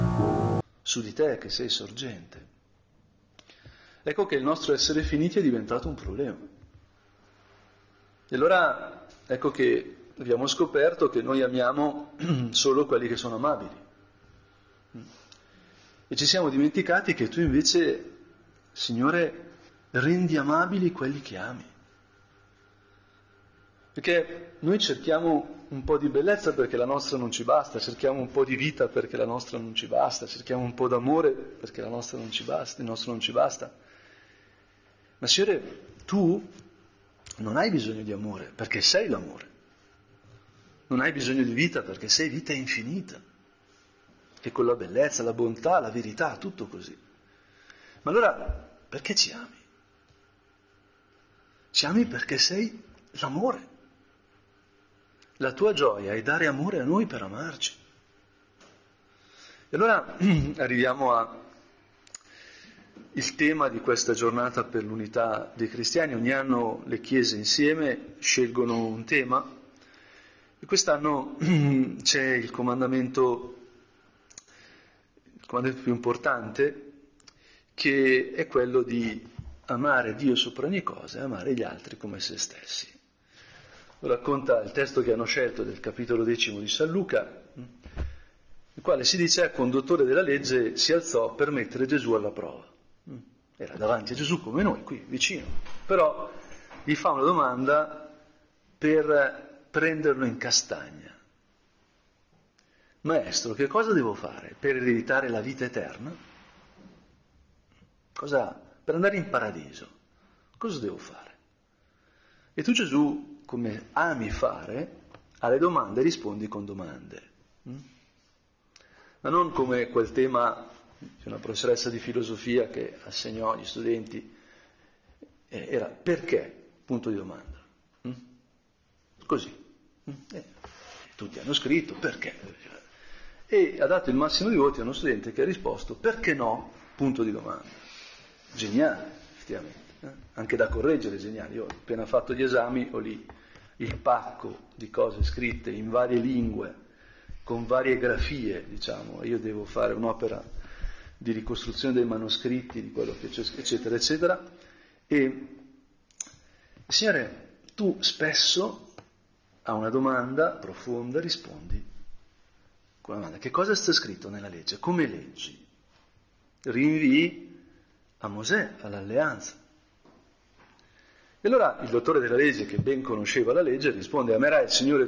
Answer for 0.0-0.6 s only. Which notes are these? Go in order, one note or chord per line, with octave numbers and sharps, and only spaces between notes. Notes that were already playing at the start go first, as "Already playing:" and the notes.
Already playing: A#1
G#2 D#3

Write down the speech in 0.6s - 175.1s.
su di te che sei sorgente, ecco che il nostro essere finiti è diventato un problema. E allora ecco che abbiamo scoperto che noi amiamo solo quelli che sono amabili. E ci siamo dimenticati che tu invece, Signore, rendi amabili quelli che ami. Perché noi cerchiamo un po' di bellezza perché la nostra non ci basta, cerchiamo un po' di vita perché la nostra non ci basta, cerchiamo un po' d'amore perché la nostra non ci basta, il nostro non ci basta. Ma Signore, tu non hai bisogno di amore perché sei l'amore. Non hai bisogno di vita perché sei vita infinita. E con la bellezza, la bontà, la verità, tutto così. Ma allora, perché ci ami? Ci ami perché sei l'amore. La tua gioia è dare amore a noi per amarci. E allora arriviamo a il tema di questa giornata per l'unità dei cristiani. Ogni anno le chiese insieme scelgono un tema e quest'anno c'è il comandamento, il comandamento più importante, che è quello di amare Dio sopra ogni cosa e amare gli altri come se stessi. Lo racconta il testo che hanno scelto del capitolo decimo di San Luca, il quale si dice il conduttore della legge si alzò per mettere Gesù alla prova. Era davanti a Gesù come noi, qui vicino, però gli fa una domanda per prenderlo in castagna. Maestro, che cosa devo fare per ereditare la vita eterna? Cosa, per andare in paradiso, cosa devo fare? E tu Gesù, come ami fare, alle domande rispondi con domande. Mm? Ma non come quel tema, c'è una professoressa di filosofia che assegnò agli studenti, eh, era perché? Punto di domanda. Mm? Così. Mm? Eh, tutti hanno scritto perché. E ha dato il massimo di voti a uno studente che ha risposto perché no? Punto di domanda. Geniale, effettivamente eh? anche da correggere geniali. Io ho appena fatto gli esami, ho lì il pacco di cose scritte in varie lingue, con varie grafie, diciamo, io devo fare un'opera di ricostruzione dei manoscritti, di quello che c'è, eccetera, eccetera. E, Signore, tu spesso a una domanda profonda rispondi con una domanda. Che cosa sta scritto nella legge? Come leggi? Rinvii a Mosè, all'alleanza. E allora il dottore della legge, che ben conosceva la legge, risponde, amerai il Signore